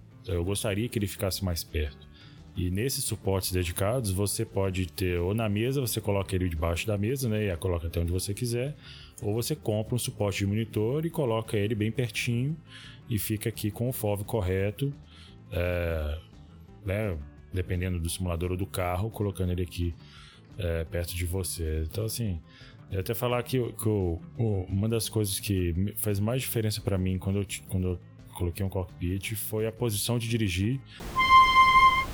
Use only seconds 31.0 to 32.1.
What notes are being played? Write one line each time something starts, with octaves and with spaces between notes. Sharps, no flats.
C6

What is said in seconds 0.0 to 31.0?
Então, eu gostaria que ele ficasse mais perto. E nesses suportes dedicados, você pode ter, ou na mesa, você coloca ele debaixo da mesa, né? E a coloca até onde você quiser. Ou você compra um suporte de monitor e coloca ele bem pertinho e fica aqui com o FOV correto. É, né, dependendo do simulador ou do carro, colocando ele aqui é, perto de você. Então, assim, eu até falar que, que eu, uma das coisas que faz mais diferença para mim quando eu, quando eu coloquei um cockpit foi a posição de dirigir,